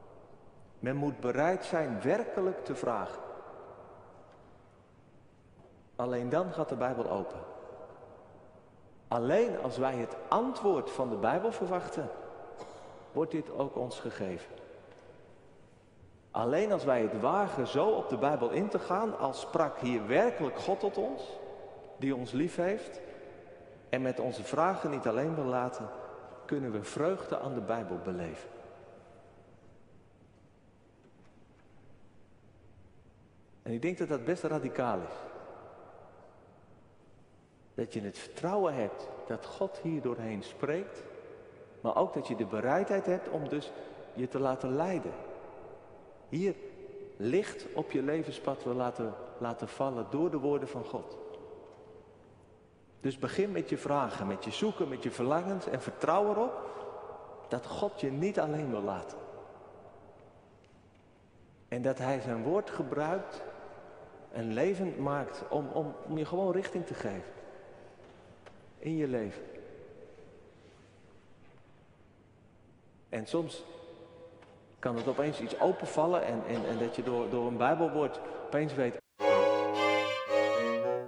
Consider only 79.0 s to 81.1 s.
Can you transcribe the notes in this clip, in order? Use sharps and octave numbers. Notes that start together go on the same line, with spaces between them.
G#2 B4 C#5
G2
G#2
C5 D5
G#2 C#5 D#5
A#2
B2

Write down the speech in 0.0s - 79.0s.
Men moet bereid zijn werkelijk te vragen. Alleen dan gaat de Bijbel open. Alleen als wij het antwoord van de Bijbel verwachten, wordt dit ook ons gegeven. Alleen als wij het wagen zo op de Bijbel in te gaan, als sprak hier werkelijk God tot ons, die ons lief heeft en met onze vragen niet alleen wil laten, kunnen we vreugde aan de Bijbel beleven. En ik denk dat dat best radicaal is. Dat je het vertrouwen hebt dat God hier doorheen spreekt, maar ook dat je de bereidheid hebt om dus je te laten leiden. Hier licht op je levenspad wil laten, laten vallen door de woorden van God. Dus begin met je vragen, met je zoeken, met je verlangens en vertrouw erop dat God je niet alleen wil laten. En dat Hij zijn woord gebruikt en levend maakt om, om, om je gewoon richting te geven. In je leven. En soms kan het opeens iets openvallen en, en, dat je door, door een bijbelwoord opeens weet,